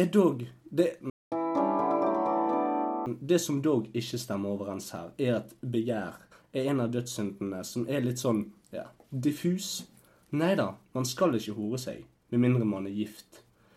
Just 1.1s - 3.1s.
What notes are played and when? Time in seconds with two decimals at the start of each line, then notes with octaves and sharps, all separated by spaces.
1.32 E3 E4
1.55 G3 C#4 D4
1.79 D3 E4
1.91 E4
2.02 F#3 A3 G4
2.14 A4
2.25 E3 D5
2.49 B3 D4 D5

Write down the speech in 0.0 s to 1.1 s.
er dog, det,